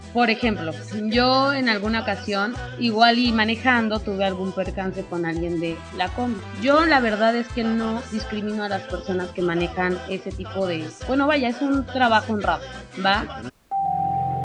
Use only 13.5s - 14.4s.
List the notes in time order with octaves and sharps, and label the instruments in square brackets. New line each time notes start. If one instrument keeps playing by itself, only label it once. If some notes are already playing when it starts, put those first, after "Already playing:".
[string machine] F2 C3 D#3 [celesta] G5
[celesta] F#5
G5
G5